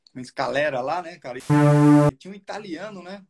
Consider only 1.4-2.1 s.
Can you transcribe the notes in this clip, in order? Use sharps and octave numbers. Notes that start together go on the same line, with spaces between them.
D3